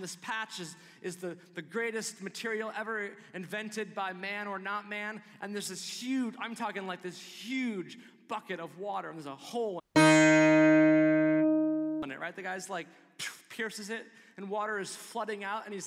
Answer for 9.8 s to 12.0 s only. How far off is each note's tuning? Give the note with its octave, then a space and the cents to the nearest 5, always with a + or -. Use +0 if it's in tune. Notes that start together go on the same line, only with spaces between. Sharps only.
D#3 +0 D#4 +0